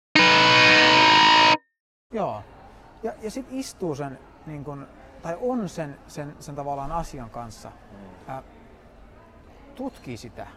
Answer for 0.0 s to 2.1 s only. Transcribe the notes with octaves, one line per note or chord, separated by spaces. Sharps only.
D#4 B4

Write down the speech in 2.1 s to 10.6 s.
Joo. Ja, ja sitten istuu sen, niin kun, tai on sen, sen, sen tavallaan asian kanssa, mm. ää, tutkii sitä.